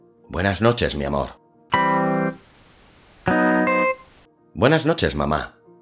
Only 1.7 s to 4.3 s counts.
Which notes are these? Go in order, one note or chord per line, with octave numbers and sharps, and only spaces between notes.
E3 G3 C4 B5
F#3 B3 D#4
C5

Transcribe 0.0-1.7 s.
Buenas noches, mi amor.